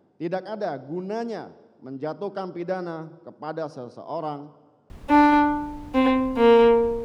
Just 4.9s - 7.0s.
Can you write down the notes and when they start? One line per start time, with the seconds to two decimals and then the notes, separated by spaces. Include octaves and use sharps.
5.10 D4
5.94 C4
6.37 A#3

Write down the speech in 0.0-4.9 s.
tidak ada gunanya menjatuhkan pidana kepada seseorang